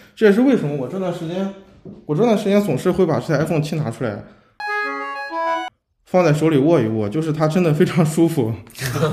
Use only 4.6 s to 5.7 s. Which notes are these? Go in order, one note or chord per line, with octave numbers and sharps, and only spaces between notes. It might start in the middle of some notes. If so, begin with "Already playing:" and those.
Already playing: G#5
G#4
C#4
C#5
G#5
E4
F#5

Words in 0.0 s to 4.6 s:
这也是为什么我这段时间，我这段时间总是会把这台 iPhone 7拿出来，